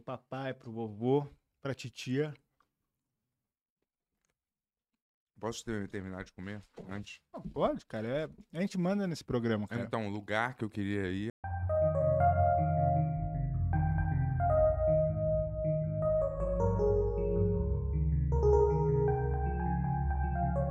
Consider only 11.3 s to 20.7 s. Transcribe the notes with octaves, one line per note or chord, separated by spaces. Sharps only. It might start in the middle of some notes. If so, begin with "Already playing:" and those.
F2 G5
F2
D#5
D#3
C#5
C3
F2 F5
F2
D#3
C3
D#3
G1
C3
F2
D#3 G5
G1
G5
C3
F2
F5
A#1 D#5
A#1
D#3
G#2
A#1
A#1
D#3
G#2
G#1 D#5
G#1 C#5
F3 C#5
G2 A#4
G#1 G#4
G#1
F3
G2
C#2
C#2
D#3
C3
C#2 A#4
G#4
C#2 A#4
D#3
C3
C#2 G5
C#2
G5
F3
G#5
C#3
C#2 G5
C#2
G5
F3
F5
C#3
C#5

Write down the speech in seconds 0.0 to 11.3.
papai, pro vovô, pra titia. Posso ter- terminar de comer antes? Não, pode, cara. é- a gente manda nesse programa, cara. Então, o lugar que eu queria ir